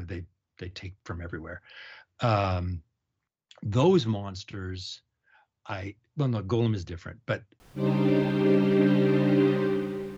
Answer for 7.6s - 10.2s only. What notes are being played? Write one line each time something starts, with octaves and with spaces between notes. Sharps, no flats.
C#3 G3 D4 D#4 G4 C5